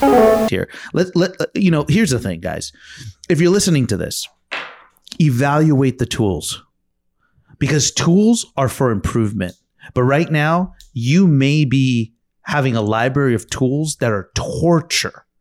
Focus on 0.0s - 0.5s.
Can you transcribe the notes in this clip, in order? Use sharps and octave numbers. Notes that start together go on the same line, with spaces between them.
C#4
G#4
B3
A3